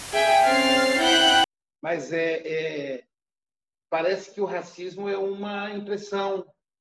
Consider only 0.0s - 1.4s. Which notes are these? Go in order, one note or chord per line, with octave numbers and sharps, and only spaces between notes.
G#4 E5 G5
C4 C#4 F6 A6 C7
E4 F#5 G5 F#6 G6